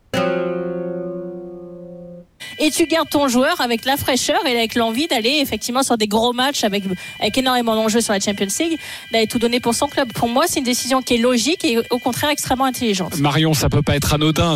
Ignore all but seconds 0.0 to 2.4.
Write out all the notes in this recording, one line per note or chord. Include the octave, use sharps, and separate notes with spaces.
F3 F#3 C4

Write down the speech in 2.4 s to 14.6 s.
et tu gardes ton joueur avec la fraîcheur et avec l'envie d'aller effectivement sur des gros matchs avec, énormément d'enjeux sur la Champions League, d'aller tout donner pour son club. Pour moi, c'est une décision qui est logique et au contraire extrêmement intelligente. Marion, ça peut pas être anodin